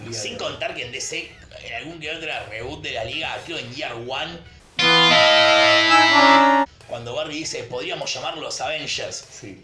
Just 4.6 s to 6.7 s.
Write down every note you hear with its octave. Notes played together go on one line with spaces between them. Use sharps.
E3 B3 F4
E4 A4 D#5 F5
D#4 G#5 E6
C#4 D4 A#5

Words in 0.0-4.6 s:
día Sin de contar que en DC, en algún que otra reboot de la liga, creo en Year One,